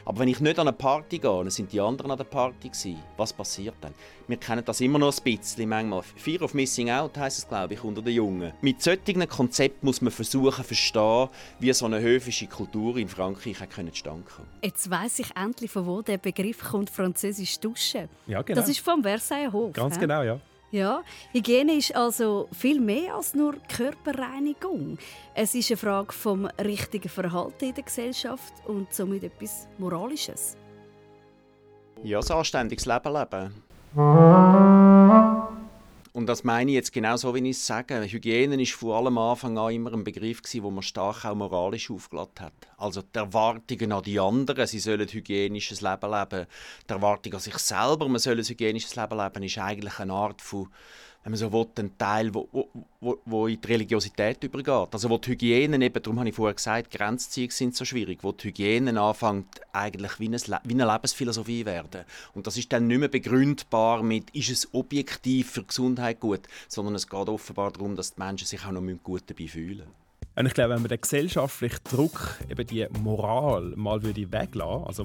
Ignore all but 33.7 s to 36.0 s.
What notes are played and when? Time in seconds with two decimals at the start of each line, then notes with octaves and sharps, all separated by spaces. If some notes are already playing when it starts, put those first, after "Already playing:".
33.94 D3
34.14 E3
34.33 F#3
34.53 G3
35.10 A3